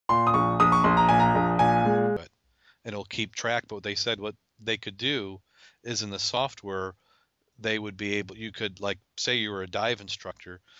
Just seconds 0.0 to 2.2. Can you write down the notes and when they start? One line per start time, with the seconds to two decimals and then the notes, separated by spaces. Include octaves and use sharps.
0.09 A#2 C6
0.27 D#6
0.34 A#1 C#6
0.60 A#1 D#6
0.72 C#6
0.84 A#1 C6
0.97 A#5
1.09 A#2 G#5
1.19 A#5
1.35 A#1
1.59 A#2 G#5
1.85 G#3